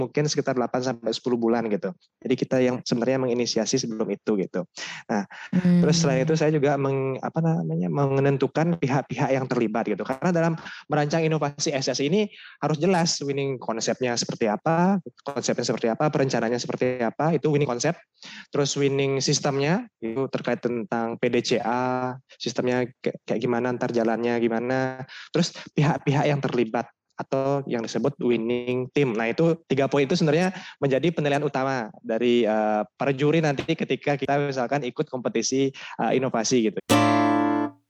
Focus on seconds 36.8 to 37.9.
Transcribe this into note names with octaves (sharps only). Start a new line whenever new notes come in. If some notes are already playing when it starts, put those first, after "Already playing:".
A2 D4 E4 F4